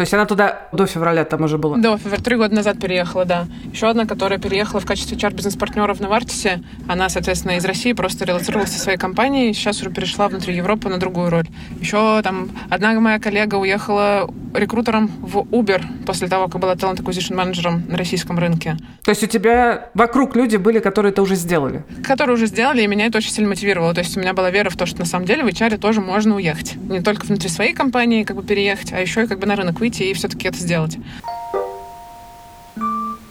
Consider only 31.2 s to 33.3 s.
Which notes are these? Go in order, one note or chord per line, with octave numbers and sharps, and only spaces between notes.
F5 A#5
G4 B4 D5
A3 D6